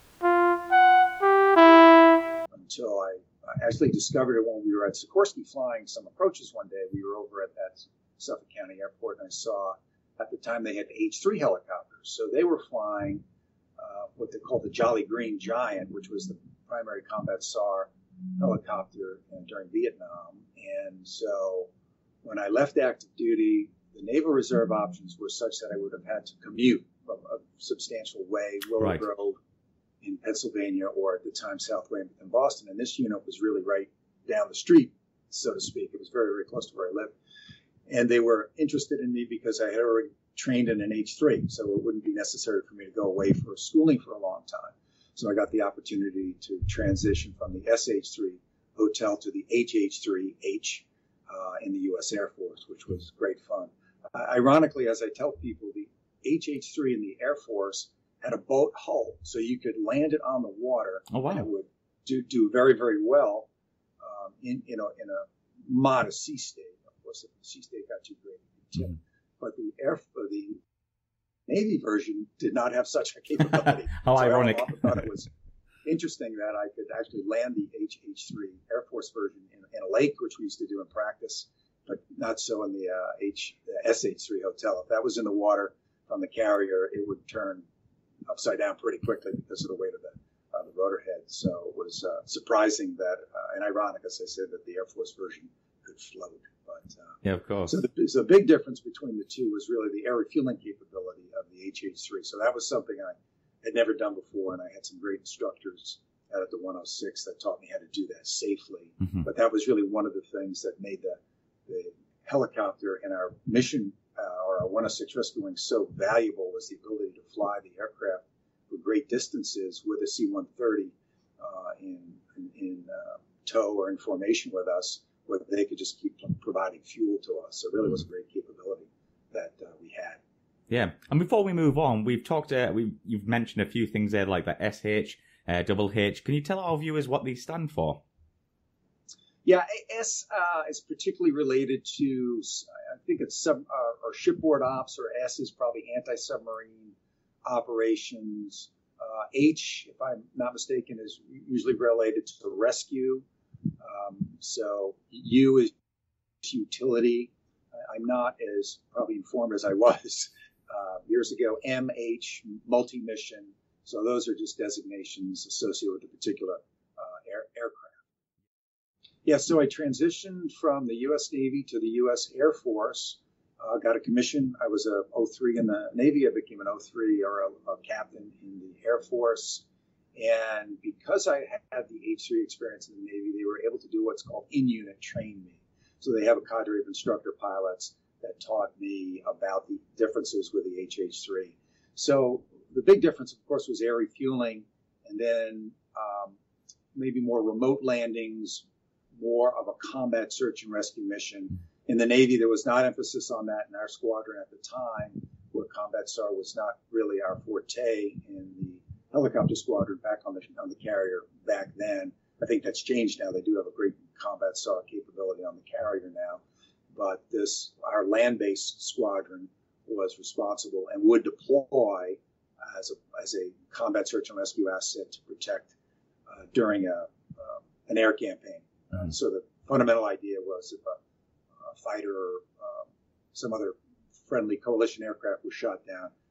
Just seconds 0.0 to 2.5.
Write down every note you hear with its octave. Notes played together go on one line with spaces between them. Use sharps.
F4
F#5
G4
E4